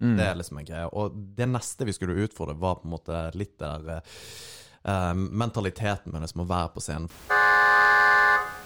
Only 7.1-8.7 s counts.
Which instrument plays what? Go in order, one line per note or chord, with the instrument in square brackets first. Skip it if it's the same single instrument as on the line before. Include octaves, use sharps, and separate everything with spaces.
[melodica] G#4 C5 D5 F#5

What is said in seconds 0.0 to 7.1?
Det er liksom en greie. Og det neste vi skulle utfordre, var på en måte litt der uh, mentaliteten med Som å være på scenen.